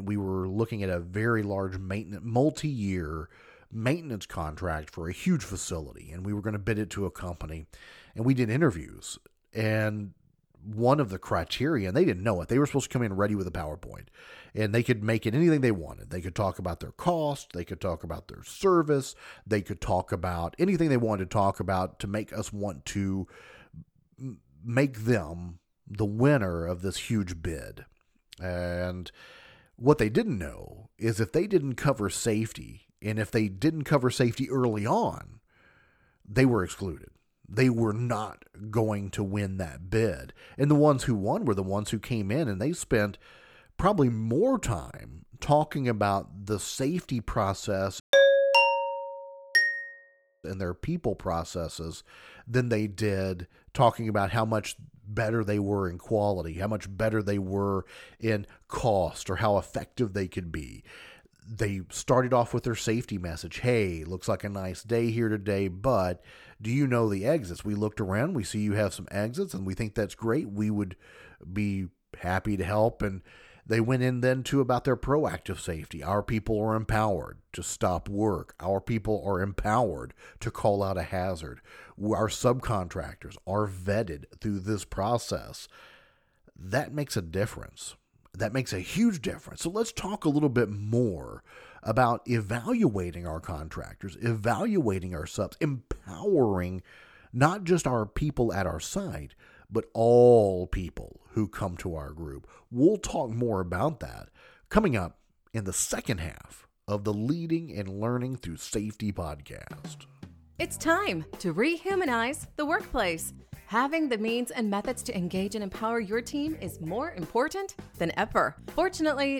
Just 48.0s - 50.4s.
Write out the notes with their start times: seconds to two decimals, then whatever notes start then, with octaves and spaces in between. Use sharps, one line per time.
48.13 C#5
48.55 A#5
49.55 A#6